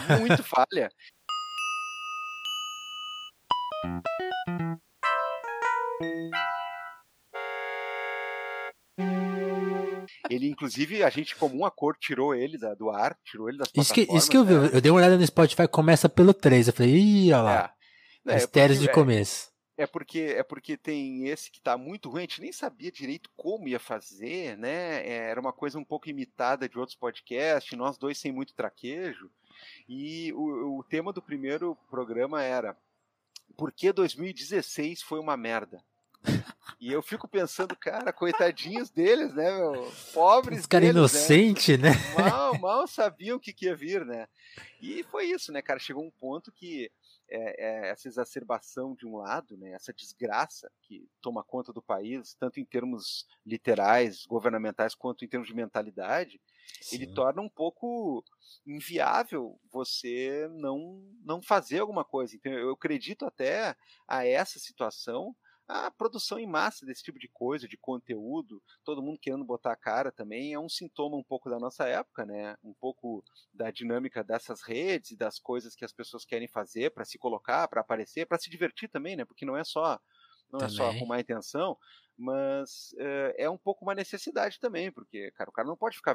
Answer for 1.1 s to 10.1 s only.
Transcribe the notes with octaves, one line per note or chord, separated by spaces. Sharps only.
D#6
E7
F#7
B5
D#5
F2
E5
F#4
F#5
F3
E3
C5 D5 E5 B5 E6 G6
A#4 G#5
A#4 B4
E3 A#6
F5 G5 B5 E6 F#6
G#4 A#4 C#5 F5 F#5
F#3 G4